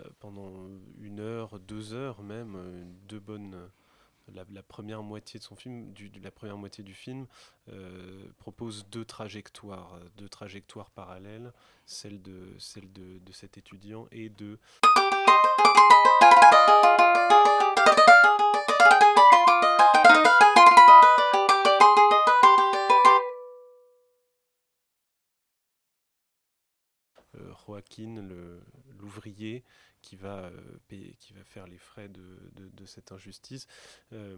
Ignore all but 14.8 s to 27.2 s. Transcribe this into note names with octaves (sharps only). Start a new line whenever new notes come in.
D#6
G4 D6
G4
D#5 C6
C5
G#4
D6
G#4 C6
D#5 B5
C5
F4 G#5
B5
F4
G#5
D5 D#5
G#4
F4
F4
D5
G#4
D5
G4
G4 F5
D#5
D5
D#5
D5 F5
G#4
G#4
D5
D5 D#5
F5
G#4
G5
G#4 G#5
D5 B5
F4 C6
F4 D6
D#5
C5 G#5
D#4 G5
F5
D#4
D#5
B4 F5
G#4 G#5
F4 C6
F4 C6
B5
D#5
B4
D5
G4
G4 D6
D5 D6
G#4 C6
G#4
D#5
B4
G4 C6
G4
D5
B4
G4 C6